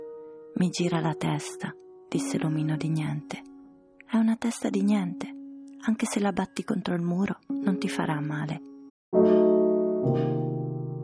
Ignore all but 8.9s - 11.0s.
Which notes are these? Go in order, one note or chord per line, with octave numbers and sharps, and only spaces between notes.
F#3 A3 D#4 F#4
C3 D#3 A#3 F4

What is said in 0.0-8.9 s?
Mi gira la testa, disse l'omino di niente. È una testa di niente, anche se la batti contro il muro non ti farà male.